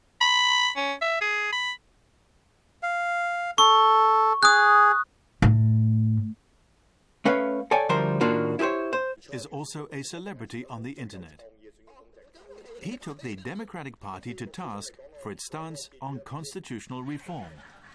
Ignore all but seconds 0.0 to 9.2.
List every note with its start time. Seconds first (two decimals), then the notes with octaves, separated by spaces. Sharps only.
0.21 B5
0.76 C#4
1.01 E5
1.21 G#4
1.52 B5
2.83 F5
3.58 A4 C#6
4.43 G#4 D#6 F#6
5.42 A2
7.25 A3 C#4 B4 C#5 F5
7.71 A4 C#5 D5 G5 G#5
7.89 D2 F3 G3 A#4 C5 C6
8.21 A2 D#3 A#3 D4 F4 F#4
8.59 E4 G4 G#4 C5 C#5
8.93 C5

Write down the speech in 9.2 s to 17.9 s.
is also a celebrity on the internet. He took the Democratic Party to task for its stance on constitutional reform.